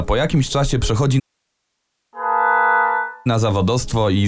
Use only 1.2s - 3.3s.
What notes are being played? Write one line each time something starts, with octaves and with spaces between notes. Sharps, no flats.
A#3 G#4 B4 A5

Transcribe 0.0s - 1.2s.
po jakimś czasie przechodzi